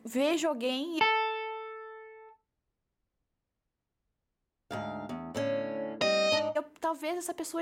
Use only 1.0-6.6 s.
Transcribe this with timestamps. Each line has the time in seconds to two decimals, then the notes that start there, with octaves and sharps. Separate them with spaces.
1.01 A4
4.71 D2 G#2 F5
5.09 E2
5.35 A2 D3 C#4
6.02 G3 C4 D#5
6.31 G#2 D4 D#4